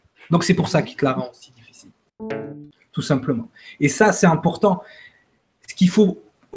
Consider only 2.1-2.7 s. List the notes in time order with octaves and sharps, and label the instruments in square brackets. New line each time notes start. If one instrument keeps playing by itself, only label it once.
[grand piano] A3
[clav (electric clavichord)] A2 C#3
[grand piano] D3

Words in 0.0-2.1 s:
Donc c'est pour ça qu'il te la rend aussi difficile,